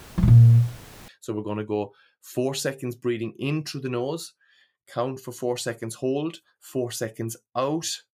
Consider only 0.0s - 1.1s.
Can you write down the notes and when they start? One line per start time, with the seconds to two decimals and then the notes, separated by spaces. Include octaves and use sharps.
0.18 E3
0.23 C3
0.28 A#2